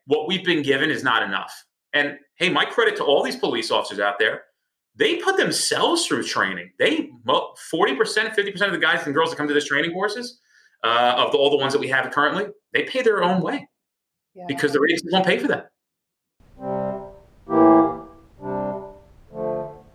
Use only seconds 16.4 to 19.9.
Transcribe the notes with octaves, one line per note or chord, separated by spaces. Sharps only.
C3 G3 C4
A2 E3 A#3 E4 G4
C3 G3 D4
D3 F3 A3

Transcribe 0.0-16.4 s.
what we've been given is not enough. And hey, my credit to all these police officers out there, they put themselves through training. They, 40%, 50% of the guys and girls that come to this training courses, uh, of the, all the ones that we have currently, they pay their own way yeah. because the agencies won't pay for that.